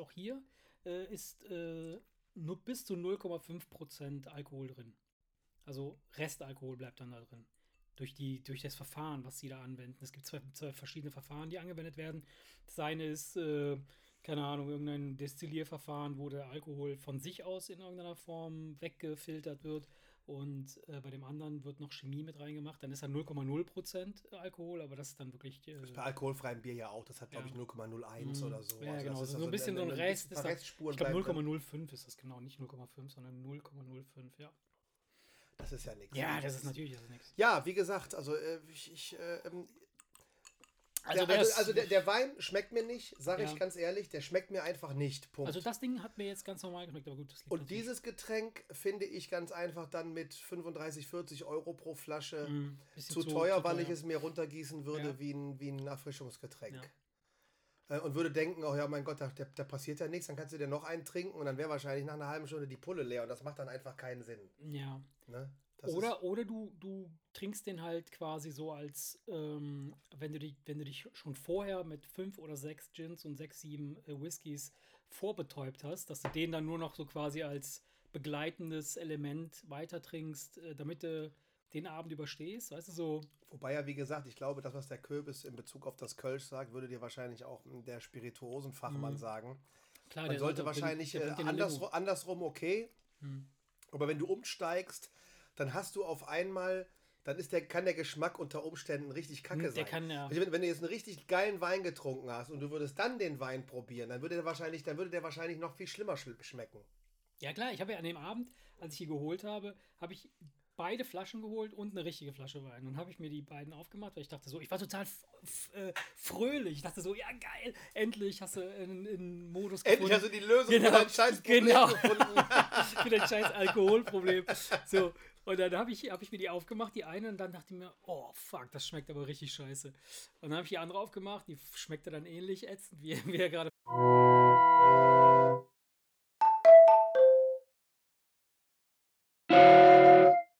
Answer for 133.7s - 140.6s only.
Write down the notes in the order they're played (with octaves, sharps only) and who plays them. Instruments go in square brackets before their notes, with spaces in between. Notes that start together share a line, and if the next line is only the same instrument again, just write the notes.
[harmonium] B2 [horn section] E3 F5 B5
[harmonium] C3 B4
[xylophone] A5
E5
A5
C5
[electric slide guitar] E4 F#4 C#5 [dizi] F5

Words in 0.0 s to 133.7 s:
auch hier, äh, ist äh, nur bis zu 0,5% Alkohol drin. Also Restalkohol bleibt dann da drin. Durch, die, durch das Verfahren, was sie da anwenden. Es gibt zwei, zwei verschiedene Verfahren, die angewendet werden. Das eine ist, äh, keine Ahnung, irgendein Destillierverfahren, wo der Alkohol von sich aus in irgendeiner Form weggefiltert wird. Und äh, bei dem anderen wird noch Chemie mit reingemacht. Dann ist er 0,0% Alkohol, aber das ist dann wirklich. Äh, bei alkoholfreiem Bier ja auch. Das hat, glaube Ja. ich, 0,01 oder so. Ja, Also genau. das ist so also ein bisschen so ein Rest. Ist da, ich glaube bleiben drin. 0,05 ist das genau. Nicht 0,5, sondern 0,05, ja. Das ist ja nichts. Ja, das ist natürlich das ist nichts. Ja, wie gesagt, also äh, ich, ich äh, ähm, Also, der, also, also der, der, Wein schmeckt mir nicht, sage ja. ich ganz ehrlich, der schmeckt mir einfach nicht. Punkt. Also das Ding hat mir jetzt ganz normal geschmeckt, aber gut. Und dieses Getränk finde ich ganz einfach dann mit 35, 40 Euro pro Flasche mm, zu, zu, teuer, zu, weil ich es mir runtergießen würde ja. wie, ein, wie ein Erfrischungsgetränk. Ja. Äh, und würde denken, oh ja, mein Gott, da, da passiert ja nichts, dann kannst du dir noch einen trinken und dann wäre wahrscheinlich nach einer halben Stunde die Pulle leer und das macht dann einfach keinen Sinn. Ja. Ne? Oder oder du, du trinkst den halt quasi so als, ähm, wenn, du dich, wenn du dich schon vorher mit fünf oder sechs Gins und sechs, sieben äh, Whiskys vorbetäubt hast, dass du den dann nur noch so quasi als begleitendes Element weiter trinkst, äh, damit du den Abend überstehst, weißt du, so. Wobei ja, wie gesagt, ich glaube, das, was der Köbis in Bezug auf das Kölsch sagt, würde dir wahrscheinlich auch der Spirituosenfachmann mhm. sagen. Klar, Man der sollte wahrscheinlich äh, andersrum, andersrum okay, mhm. aber wenn du umsteigst, dann hast du auf einmal, dann ist der, kann der Geschmack unter Umständen richtig kacke der sein. Kann, ja. wenn, wenn, du jetzt einen richtig geilen Wein getrunken hast und du würdest dann den Wein probieren, dann würde der wahrscheinlich, dann würde der wahrscheinlich noch viel schlimmer schmecken. Ja klar, ich habe ja an dem Abend, als ich hier geholt habe, habe ich beide Flaschen geholt und eine richtige Flasche Wein. Und habe ich mir die beiden aufgemacht, weil ich dachte so, ich war total äh, fröhlich. Ich dachte so, ja geil, endlich hast du einen Modus gefunden. Endlich hast du die Lösung genau, für dein scheiß Problem genau. gefunden. für dein scheiß Alkoholproblem. So, und dann habe ich, hab ich mir die aufgemacht, die eine, und dann dachte ich mir, oh fuck, das schmeckt aber richtig scheiße. Und dann habe ich die andere aufgemacht, die schmeckte dann ähnlich ätzend, wie wir gerade